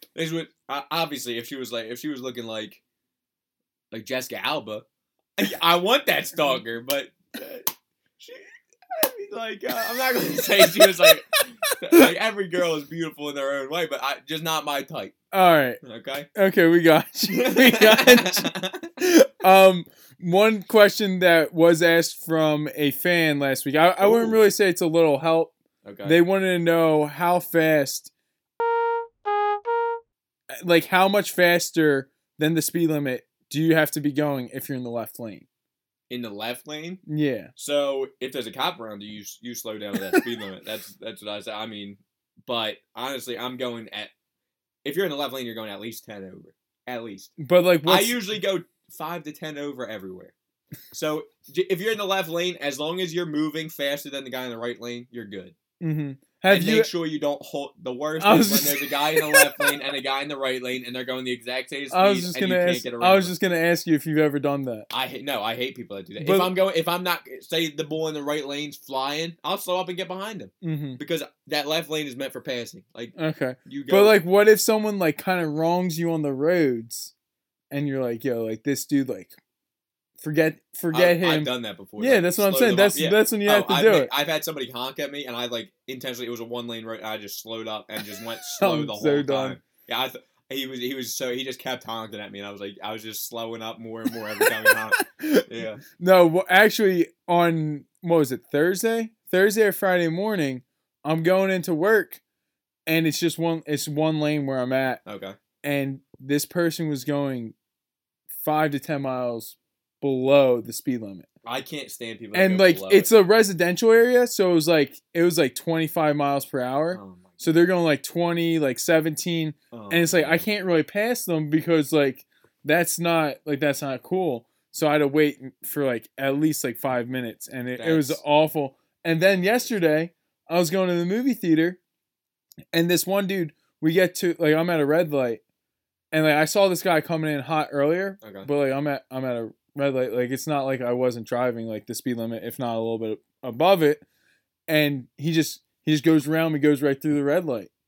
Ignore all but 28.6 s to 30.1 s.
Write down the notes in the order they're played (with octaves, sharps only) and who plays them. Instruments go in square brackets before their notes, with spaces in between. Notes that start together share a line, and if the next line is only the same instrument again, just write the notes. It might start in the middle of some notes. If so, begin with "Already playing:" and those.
Already playing: [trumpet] A#4
G#4
A#4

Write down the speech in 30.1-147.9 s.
like how much faster than the speed limit do you have to be going if you're in the left lane? In the left lane. Yeah. So if there's a cop around you, you, slow down to that speed limit. That's that's what I say. I mean, but honestly, I'm going at. If you're in the left lane, you're going at least ten over. At least. But like, I usually go five to ten over everywhere. So if you're in the left lane, as long as you're moving faster than the guy in the right lane, you're good. hmm have and you? make sure you don't hold. The worst is when there's a guy in the left lane and a guy in the right lane, and they're going the exact same speed, I was just and gonna you ask. can't get around. I was just gonna ask you if you've ever done that. I hate no, I hate people that do that. But- if I'm going, if I'm not, say the bull in the right lane's flying, I'll slow up and get behind him hmm because that left lane is meant for passing. Like Okay. you go, But like, what if someone like kind of wrongs you on the roads, and you're like, yo, like this dude, like, forget, forget I've, him. I've done that before. yeah, like, that's what I'm saying. That's Yeah. that's when you Oh, have to I've, do ma- it. I've had somebody honk at me, and I like intentionally. It was a one lane road. And I just slowed up and just went slow the whole so done. time. Yeah, I th- he was he was so he just kept honking at me, and I was like, I was just slowing up more and more every time he honked. Yeah, No, well, actually, on what was it Thursday? Thursday or Friday morning, I'm going into work, and it's just one. It's one lane where I'm at, okay. and this person was going five to ten miles below the speed limit. I can't stand people. And like it's it. a residential area so it was like it was like 25 miles per hour Oh so they're going like 20 like 17 oh and it's like i can't really pass them because like that's not like that's not cool so i had to wait for like at least like five minutes and it, it was awful and then yesterday i was going to the movie theater and this one dude we get to like i'm at a red light and like i saw this guy coming in hot earlier Okay. but like I'm at I'm at a red light. Like it's not like I wasn't driving like the speed limit, if not a little bit above it. And he just he just goes around me, goes right through the red light.